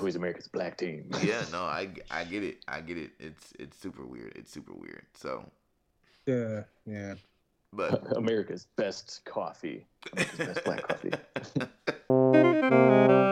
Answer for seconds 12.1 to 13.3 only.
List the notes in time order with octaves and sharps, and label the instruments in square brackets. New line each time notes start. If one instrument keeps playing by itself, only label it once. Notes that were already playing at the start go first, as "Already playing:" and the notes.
Already playing: [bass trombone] C3
[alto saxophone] D#4
F4
D#4
C4
[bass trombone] C3 [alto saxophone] A#3
[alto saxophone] G#3
G3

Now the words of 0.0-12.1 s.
who's America's black team. yeah no I I get it I get it it's it's super weird it's super weird so Yeah, yeah. but America's best coffee. America's best black coffee.